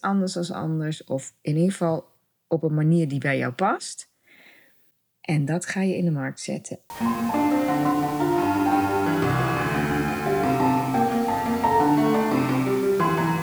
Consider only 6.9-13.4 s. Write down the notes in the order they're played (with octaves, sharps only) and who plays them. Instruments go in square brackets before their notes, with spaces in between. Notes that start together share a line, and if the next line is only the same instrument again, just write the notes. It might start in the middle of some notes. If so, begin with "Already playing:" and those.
Already playing: [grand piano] A#5
[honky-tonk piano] A#2
[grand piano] C6
[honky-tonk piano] A#2
[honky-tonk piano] D4 [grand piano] A5
[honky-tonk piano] C4
D3
[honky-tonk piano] D3 [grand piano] C6
[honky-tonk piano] D3
[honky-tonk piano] F4 [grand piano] A#5
[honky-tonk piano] G2
[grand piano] A5
[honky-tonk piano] G2
[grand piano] G5
[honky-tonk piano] G2
G3
E3
C2
E3
D2
D2
D2
D2
[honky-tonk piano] G3 [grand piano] F5
[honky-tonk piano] C3
[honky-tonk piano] C3 [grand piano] A5
[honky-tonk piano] C3
[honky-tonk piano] A#3 [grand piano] G5
[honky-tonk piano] A#3
[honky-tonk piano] F2 [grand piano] A5
[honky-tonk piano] A#3
[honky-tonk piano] A4 [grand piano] A#5
[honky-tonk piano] D3
A3
D4
C3
C3
G3
G3
[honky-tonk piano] E3 [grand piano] C6
[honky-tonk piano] E3 [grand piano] A#5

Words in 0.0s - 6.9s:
anders als anders, of in ieder geval op een manier die bij jou past. En dat ga je in de markt zetten.